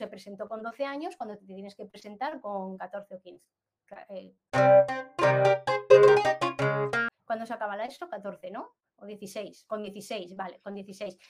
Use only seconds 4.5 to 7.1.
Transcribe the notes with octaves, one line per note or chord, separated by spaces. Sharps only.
C3 D#3 G3 C4
C4
F4
C3 D#3 G3 D#4 G4
G4 A#4
G#4 C5
C#3 G#3 G#4 C5
C5
G4 A#4
G#4
D#4 G4
C#4 F4
C#3 G#3
A#3